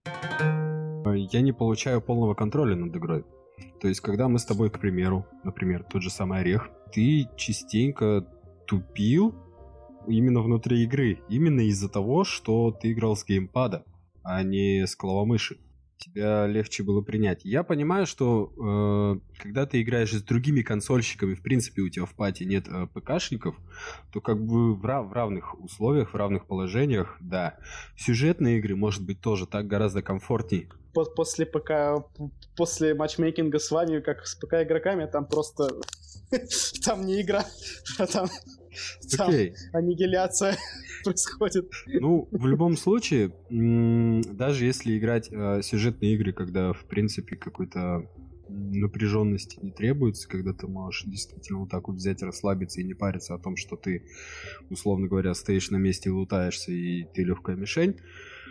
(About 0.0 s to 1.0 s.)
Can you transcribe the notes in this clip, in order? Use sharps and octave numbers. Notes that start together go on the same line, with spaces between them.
F3
F#4
F3
D#4
D#3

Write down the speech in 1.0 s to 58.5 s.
я не получаю полного контроля над игрой. То есть, когда мы с тобой, к примеру, например, тот же самый Орех, ты частенько тупил именно внутри игры. Именно из-за того, что ты играл с геймпада, а не с клавомыши тебя легче было принять. Я понимаю, что э, когда ты играешь с другими консольщиками, в принципе, у тебя в пати нет э, ПКшников, то как бы в, рав- в равных условиях, в равных положениях, да. Сюжетные игры, может быть, тоже так гораздо комфортней. После ПК, после матчмейкинга с вами, как с ПК игроками, там просто... Там не игра, а там там аннигиляция происходит. Ну, в любом случае, даже если играть э, сюжетные игры, когда, в принципе, какой-то напряженности не требуется, когда ты можешь действительно вот так вот взять, расслабиться и не париться о том, что ты, условно говоря, стоишь на месте и лутаешься, и ты легкая мишень,